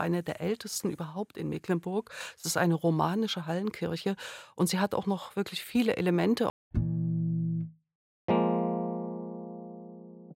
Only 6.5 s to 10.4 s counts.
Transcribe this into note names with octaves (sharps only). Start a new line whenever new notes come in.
A#2 E3
F3 G#3 A#3